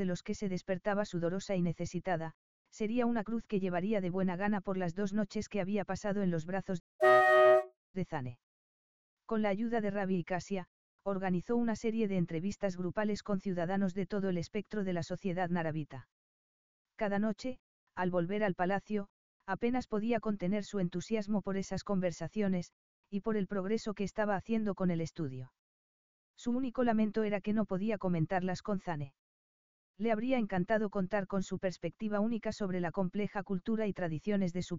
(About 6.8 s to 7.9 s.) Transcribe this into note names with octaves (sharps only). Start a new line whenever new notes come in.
F#4 D#5